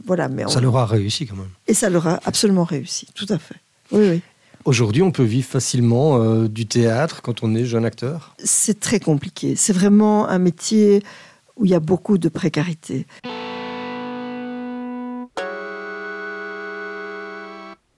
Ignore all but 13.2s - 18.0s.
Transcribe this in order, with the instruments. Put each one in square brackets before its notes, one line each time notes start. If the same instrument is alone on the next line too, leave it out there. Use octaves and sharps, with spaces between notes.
[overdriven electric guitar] B3 A4
[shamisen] F#3 C#5 [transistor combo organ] G3 E4 C#6 [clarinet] G#4 [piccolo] F#6